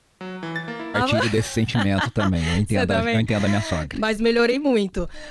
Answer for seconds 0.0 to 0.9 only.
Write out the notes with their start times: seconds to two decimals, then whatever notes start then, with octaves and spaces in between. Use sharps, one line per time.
0.21 F#3
0.43 E3
0.56 A6
0.68 A#3
0.79 E4